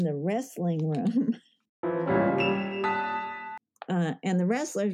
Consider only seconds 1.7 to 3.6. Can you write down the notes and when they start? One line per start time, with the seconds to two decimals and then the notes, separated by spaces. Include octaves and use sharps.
1.83 E3 F3
2.06 C#2 A#2 G3 C#4
2.38 G3 E7 F7
2.84 A5 D#6 F#6 B6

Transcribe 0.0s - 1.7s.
the wrestling room.